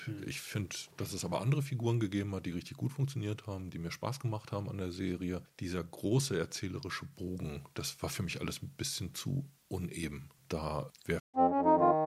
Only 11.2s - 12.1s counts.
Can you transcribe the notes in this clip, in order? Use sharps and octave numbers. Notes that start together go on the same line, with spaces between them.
F2 C4
F2 C#4
D#4
D#3 F4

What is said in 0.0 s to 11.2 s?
Mhm. Ich finde, dass es aber andere Figuren gegeben hat, die richtig gut funktioniert haben, die mir Spaß gemacht haben an der Serie. Dieser große erzählerische Bogen, das war für mich alles ein bisschen zu uneben da wäre